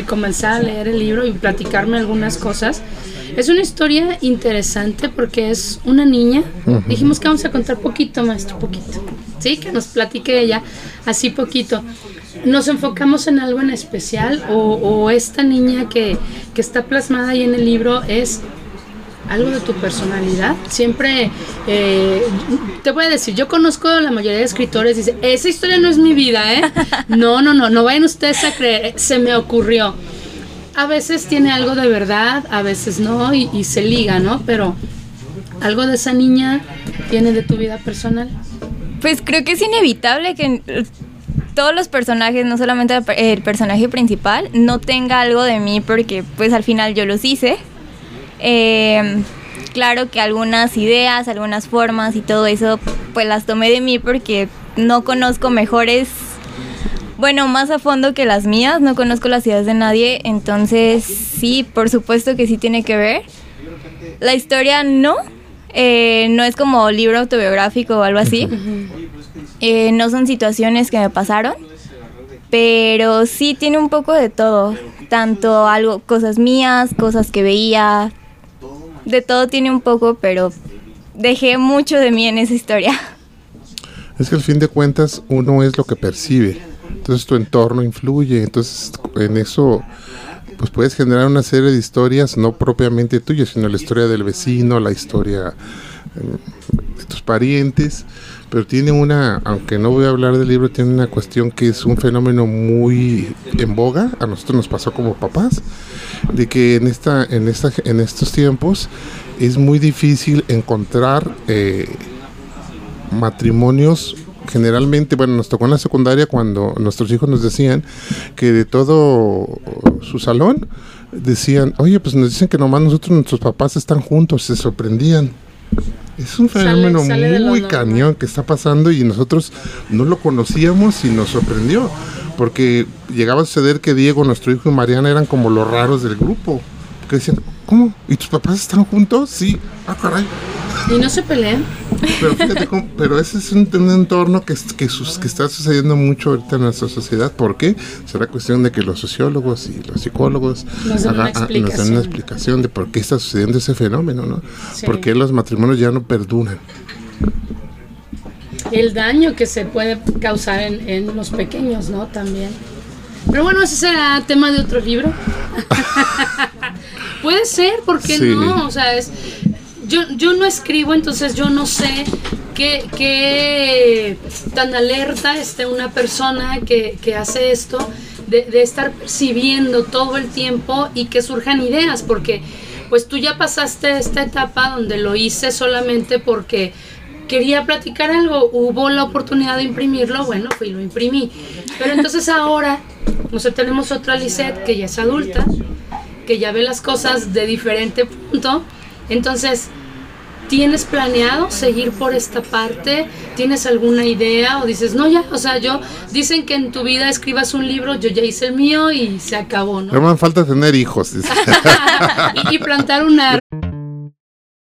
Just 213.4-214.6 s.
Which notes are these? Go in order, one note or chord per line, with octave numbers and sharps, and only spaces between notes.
D#3
F2
D3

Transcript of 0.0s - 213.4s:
comenzar a leer el libro y platicarme algunas cosas. Es una historia interesante porque es una niña. Dijimos que vamos a contar poquito, maestro, poquito. Sí, que nos platique ella así poquito. ¿Nos enfocamos en algo en especial o, o esta niña que, que está plasmada ahí en el libro es algo de tu personalidad. Siempre eh, te voy a decir, yo conozco a la mayoría de escritores y dice, esa historia no es mi vida, ¿eh? No, no, no, no vayan ustedes a creer, se me ocurrió. A veces tiene algo de verdad, a veces no, y, y se liga, ¿no? Pero algo de esa niña tiene de tu vida personal. Pues creo que es inevitable que todos los personajes, no solamente el personaje principal, no tenga algo de mí porque pues al final yo los hice. Eh, claro que algunas ideas, algunas formas y todo eso, pues las tomé de mí porque no conozco mejores, bueno, más a fondo que las mías, no conozco las ideas de nadie, entonces sí, por supuesto que sí tiene que ver. La historia no, eh, no es como libro autobiográfico o algo así, eh, no son situaciones que me pasaron, pero sí tiene un poco de todo, tanto algo, cosas mías, cosas que veía, de todo tiene un poco, pero dejé mucho de mí en esa historia. Es que al fin de cuentas uno es lo que percibe, entonces tu entorno influye, entonces en eso pues puedes generar una serie de historias no propiamente tuyas, sino la historia del vecino, la historia de tus parientes, pero tiene una, aunque no voy a hablar del libro, tiene una cuestión que es un fenómeno muy en boga, a nosotros nos pasó como papás, de que en esta, en esta, en estos tiempos es muy difícil encontrar eh, matrimonios generalmente, bueno, nos tocó en la secundaria cuando nuestros hijos nos decían que de todo su salón decían, oye, pues nos dicen que nomás nosotros, nuestros papás están juntos, se sorprendían. Es un fenómeno sale, sale muy cañón que está pasando y nosotros no lo conocíamos y nos sorprendió, porque llegaba a suceder que Diego, nuestro hijo y Mariana eran como los raros del grupo, que decían, ¿cómo? ¿Y tus papás están juntos? Sí, ah, caray. ¿Y no se pelean? Pero fíjate, cómo, pero ese es un, un entorno que, que, sus, que, está sucediendo mucho ahorita en nuestra sociedad. ¿Por qué? Será cuestión de que los sociólogos y los psicólogos nos den, haga, una, nos den una explicación de por qué está sucediendo ese fenómeno, ¿no? Sí. ¿Por qué los matrimonios ya no perduran? El daño que se puede causar en, en los pequeños, ¿no? También. Pero bueno, ese será tema de otro libro. Puede ser, ¿por qué sí. no? O sea, es, yo, yo no escribo, entonces yo no sé qué, qué tan alerta esté una persona que, que hace esto de, de, estar percibiendo todo el tiempo y que surjan ideas, porque pues tú ya pasaste esta etapa donde lo hice solamente porque quería platicar algo, hubo la oportunidad de imprimirlo, bueno, fui y lo imprimí. Pero entonces ahora, no sé, tenemos otra Lisette que ya es adulta, que ya ve las cosas de diferente punto. Entonces, ¿tienes planeado seguir por esta parte? ¿Tienes alguna idea? O dices, no, ya, o sea, yo, dicen que en tu vida escribas un libro, yo ya hice el mío y se acabó, ¿no? No me falta tener hijos. y, y, plantar un árbol.